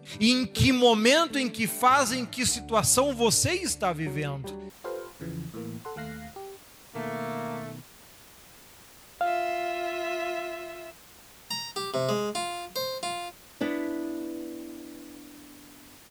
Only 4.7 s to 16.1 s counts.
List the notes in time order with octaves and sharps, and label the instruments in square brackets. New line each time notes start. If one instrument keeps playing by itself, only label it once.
[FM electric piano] F4 G4 A4 B4 C5 F5
E2 C#3 E3 F3
A2 E3 A#3
A4 F#5 C6
D#2 A3 F5 F#6 A#6 C7
G4
[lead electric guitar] B2 D#3 [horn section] A3 [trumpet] A#3
[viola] F4 E5 [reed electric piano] F5
[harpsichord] A#5
G4
C3
G#3
F4
C5
F4
[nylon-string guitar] B3 D4 E4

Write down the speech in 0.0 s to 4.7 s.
e em que momento, em que fase, em que situação você está vivendo.